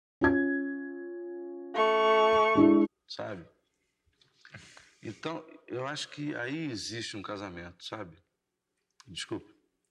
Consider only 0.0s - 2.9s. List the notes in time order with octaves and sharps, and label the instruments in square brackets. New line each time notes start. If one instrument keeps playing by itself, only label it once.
[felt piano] C#4 F4 G#6
[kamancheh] A3 C#6
[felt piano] G#3 D4 E4